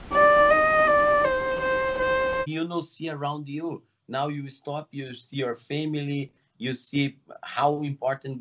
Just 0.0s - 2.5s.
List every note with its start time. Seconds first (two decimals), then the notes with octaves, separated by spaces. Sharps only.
0.13 D5
0.50 D#5
0.87 D5
1.24 C5
1.61 C5
1.99 C5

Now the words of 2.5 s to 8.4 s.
you know see around you. Now you stop, you see your family, you see how important